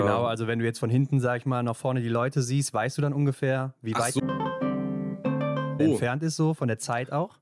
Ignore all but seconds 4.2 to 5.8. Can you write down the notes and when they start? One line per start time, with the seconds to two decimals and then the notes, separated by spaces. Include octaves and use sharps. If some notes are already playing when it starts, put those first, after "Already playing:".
Already playing: E2 D3 G3 C4
4.29 C5
4.40 A4
4.46 C5
4.61 E2 D3 G3 C4 D5
5.24 D2 D3 A3 C4 C5
5.41 D5
5.57 C5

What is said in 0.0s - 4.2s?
Genau, also wenn du jetzt von hinten, sag ich mal, nach vorne die Leute siehst, weißt du dann ungefähr, wie Ach weit so.